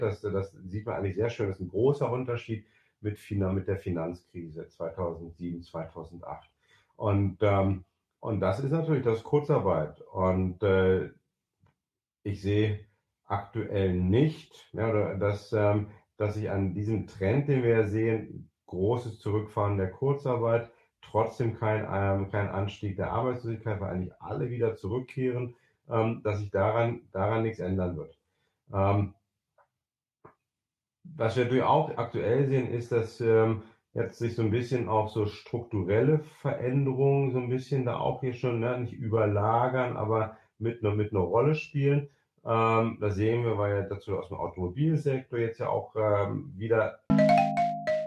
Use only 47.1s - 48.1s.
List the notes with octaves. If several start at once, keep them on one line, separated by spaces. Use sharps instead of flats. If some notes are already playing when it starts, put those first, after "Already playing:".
Already playing: D#3 G#3 C4
D#5
F5
G5
F5
D#5